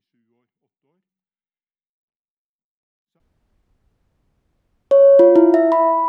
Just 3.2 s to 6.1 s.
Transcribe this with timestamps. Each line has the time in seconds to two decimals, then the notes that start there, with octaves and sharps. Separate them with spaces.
4.91 C#5
5.19 F4
5.36 E4
5.54 E5
5.72 B5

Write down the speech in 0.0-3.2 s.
sju år, åtte år, så